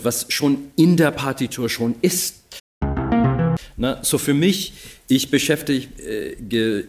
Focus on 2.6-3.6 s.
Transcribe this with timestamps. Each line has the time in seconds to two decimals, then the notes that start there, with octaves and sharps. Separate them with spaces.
2.82 C#2
2.97 C2
3.12 A#3
3.24 C3
3.39 E3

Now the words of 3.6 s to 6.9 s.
Ne? So für mich, ich beschäftige äh,